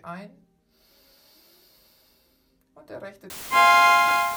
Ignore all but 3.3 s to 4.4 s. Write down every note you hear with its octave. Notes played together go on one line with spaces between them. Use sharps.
F5 G#5 C6